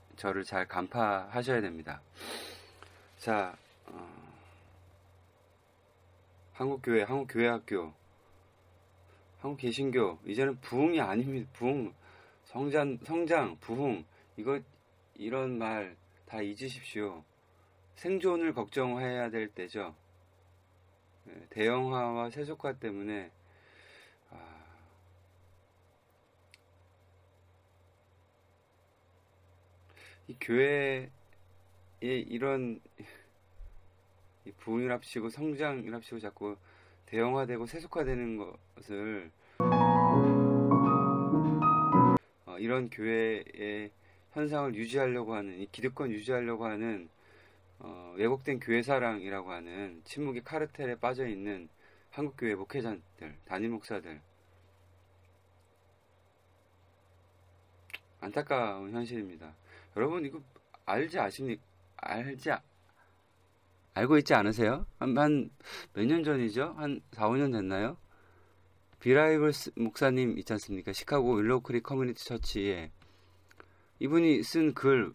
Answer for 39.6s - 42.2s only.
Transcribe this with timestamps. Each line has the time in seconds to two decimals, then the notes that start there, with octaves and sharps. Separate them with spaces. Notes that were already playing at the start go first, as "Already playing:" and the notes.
Already playing: A#2 F3 B3 C#6
39.72 G#5
39.80 A#5
39.95 B5
40.11 B2 G#3 C#4 F4
40.71 C#3 F#3 A#3 C#6
40.86 D#6
41.32 D#3 A#3 D#4
41.62 D#6
41.92 B2 F#3 A#3 C#4 B5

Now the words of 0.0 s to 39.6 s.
저를 잘 간파하셔야 됩니다. 자, 어, 한국교회, 한국교회학교, 한국개신교, 이제는 부흥이 아닙니다. 부흥, 성장, 성장, 부흥, 이거, 이런 말, 다 잊으십시오. 생존을 걱정해야 될 때죠. 네, 대형화와 세속화 때문에 아... 이 교회에 이런 부흥이랍시고 성장이랍시고 자꾸 대형화되고 세속화되는 것을